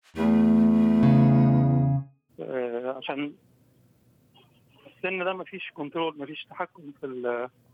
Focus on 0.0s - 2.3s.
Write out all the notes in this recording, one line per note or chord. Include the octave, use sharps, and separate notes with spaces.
E2 A3
C#3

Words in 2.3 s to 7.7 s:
عشان السن ده مفيش كنترول مفيش تحكم في ال-